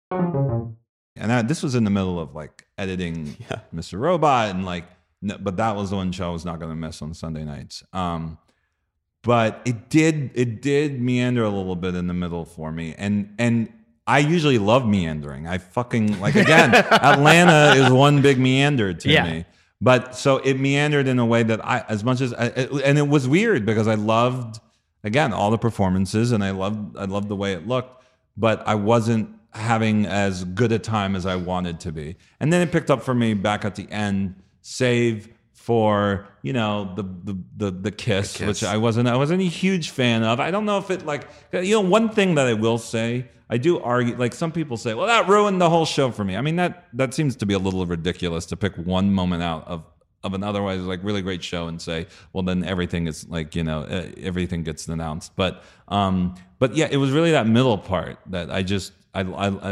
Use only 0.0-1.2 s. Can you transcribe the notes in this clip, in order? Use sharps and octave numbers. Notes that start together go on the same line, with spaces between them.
F#3
F3
C#3
A#2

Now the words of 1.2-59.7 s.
And I, this was in the middle of like editing Mr. Robot and like, no, but that was the one show I was not going to miss on Sunday nights. Um, but it did it did meander a little bit in the middle for me and and i usually love meandering i fucking like again atlanta is one big meander to Yeah. me but so it meandered in a way that i as much as I, it- and it was weird because i loved again all the performances and i loved i loved the way it looked but i wasn't having as good a time as i wanted to be and then it picked up for me back at the end save for you know the the the, the kiss, kiss. which I wasn't I wasn't a huge fan of. I don't know if it like you know one thing that I will say I do argue like some people say well that ruined the whole show for me. I mean that that seems to be a little ridiculous to pick one moment out of of an otherwise like really great show and say, well, then everything is like you know uh, everything gets announced. But um, but yeah, it was really that middle part that I just I, I,